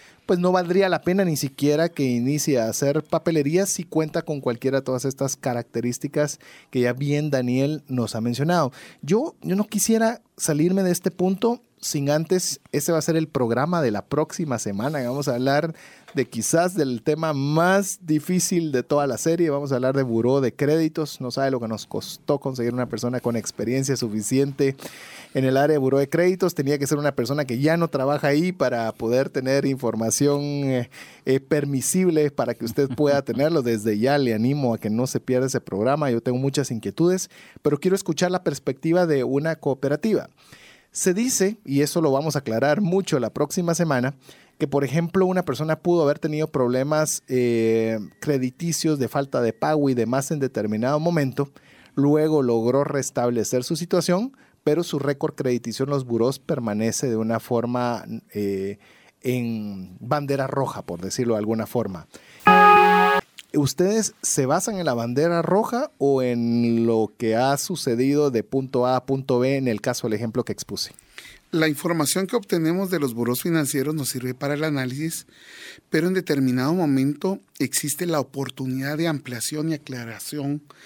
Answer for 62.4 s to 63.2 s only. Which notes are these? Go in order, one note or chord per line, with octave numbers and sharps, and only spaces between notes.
F#3 G#4
F#3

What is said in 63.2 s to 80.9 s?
¿Ustedes se basan en la bandera roja o en lo que ha sucedido de punto A a punto B en el caso del ejemplo que expuse? La información que obtenemos de los buros financieros nos sirve para el análisis, pero en determinado momento existe la oportunidad de ampliación y aclaración